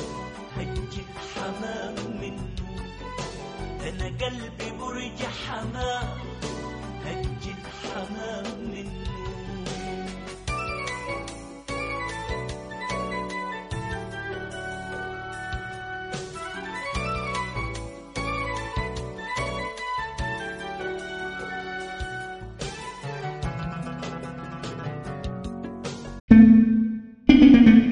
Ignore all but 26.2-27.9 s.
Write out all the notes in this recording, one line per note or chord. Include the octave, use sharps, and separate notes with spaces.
A3 B3
C4 D4
B3 C#4
A#3 C4
A3 B3